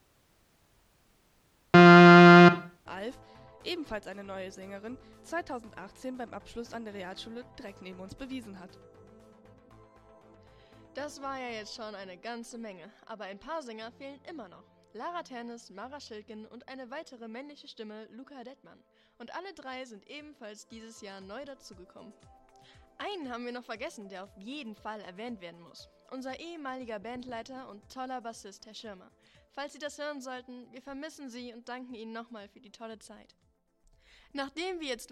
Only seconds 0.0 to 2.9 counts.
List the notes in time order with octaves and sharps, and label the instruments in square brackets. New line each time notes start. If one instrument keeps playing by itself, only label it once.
[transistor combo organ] F3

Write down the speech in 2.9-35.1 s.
Alf, ebenfalls eine neue Sängerin, 2018 beim Abschluss an der Realschule direkt neben uns bewiesen hat. Das war ja jetzt schon eine ganze Menge, aber ein paar Sänger fehlen immer noch. Lara Ternes, Mara Schilken und eine weitere männliche Stimme, Luca Dettmann. Und alle drei sind ebenfalls dieses Jahr neu dazugekommen. Einen haben wir noch vergessen, der auf jeden Fall erwähnt werden muss. Unser ehemaliger Bandleiter und toller Bassist, Herr Schirmer. Falls Sie das hören sollten, wir vermissen Sie und danken Ihnen nochmal für die tolle Zeit. Nachdem wir jetzt